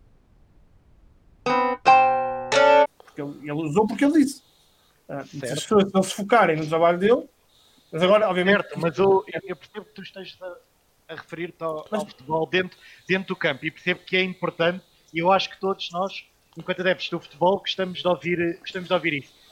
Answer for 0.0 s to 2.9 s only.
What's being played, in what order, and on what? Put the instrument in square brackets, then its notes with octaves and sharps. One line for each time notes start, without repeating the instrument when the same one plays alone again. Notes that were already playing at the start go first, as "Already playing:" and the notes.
[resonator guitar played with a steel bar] B3 C4
B2 C5 G5
[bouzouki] C#4 D4 A4